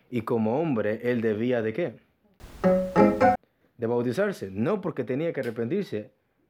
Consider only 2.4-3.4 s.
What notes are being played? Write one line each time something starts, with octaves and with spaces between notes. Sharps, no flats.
F#3
E3 G#3 C4
C4 C5 F#5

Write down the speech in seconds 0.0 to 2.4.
Y como hombre, él debía de qué?